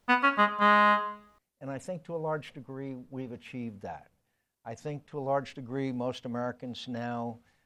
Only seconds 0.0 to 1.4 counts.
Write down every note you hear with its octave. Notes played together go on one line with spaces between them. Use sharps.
B3
C#4
G#3
G#3